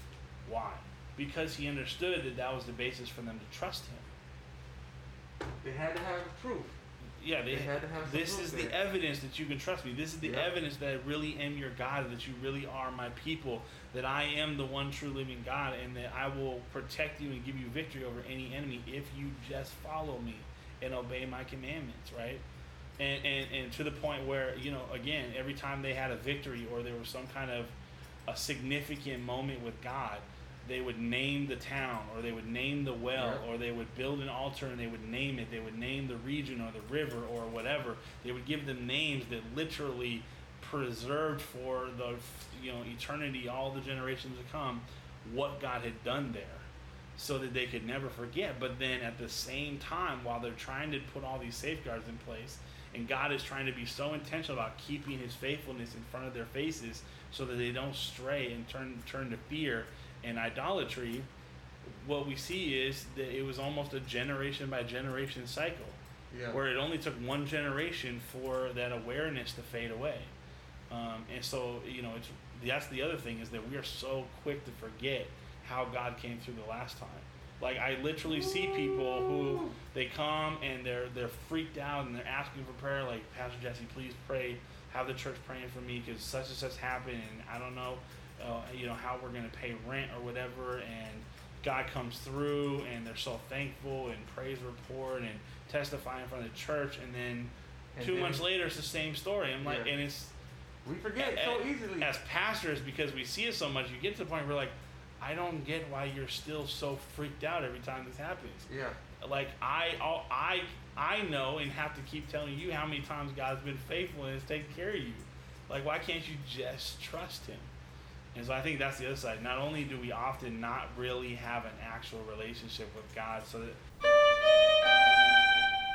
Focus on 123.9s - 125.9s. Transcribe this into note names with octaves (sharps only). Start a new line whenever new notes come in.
D5
D#5
G5